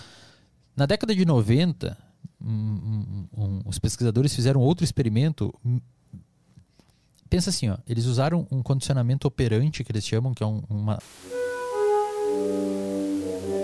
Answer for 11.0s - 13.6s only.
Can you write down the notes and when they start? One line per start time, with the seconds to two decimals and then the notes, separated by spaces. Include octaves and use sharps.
11.18 F#2
11.31 B4
11.70 G#4
12.19 G2
13.11 F#2
13.37 G3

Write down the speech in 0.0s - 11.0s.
Na década de 90, um, um, um, os pesquisadores fizeram outro experimento. Pensa assim, ó, eles usaram um condicionamento operante, que eles chamam, que é um- uma,